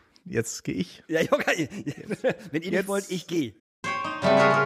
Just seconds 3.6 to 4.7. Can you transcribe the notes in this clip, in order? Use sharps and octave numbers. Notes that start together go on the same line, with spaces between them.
C5 C#5 G5
D#4
C#3 G3 A3 B3 C4
F4 G#4 A#4 B4 C#5 E5
C#4 G#4 A#4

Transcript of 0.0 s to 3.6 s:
jetzt gehe ich. Ja, okay. Wenn ihr nicht wollt, ich gehe.